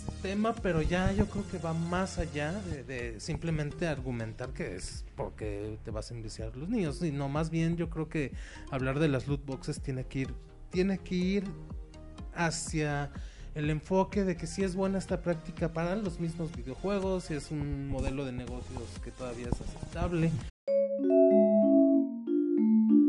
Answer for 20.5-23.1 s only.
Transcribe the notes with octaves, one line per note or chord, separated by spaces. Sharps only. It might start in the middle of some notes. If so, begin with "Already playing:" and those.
G#3 C#5
C#4
F#4
E5
G#3 E5
C#4 E4
A#3
D4 F4
A3
D4 F4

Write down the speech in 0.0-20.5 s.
tema, pero ya yo creo que va más allá de, de simplemente argumentar que es porque te vas a enviciar los niños, sino más bien yo creo que hablar de las loot boxes tiene que ir tiene que ir hacia el enfoque de que si es buena esta práctica para los mismos videojuegos, si es un modelo de negocios que todavía es aceptable,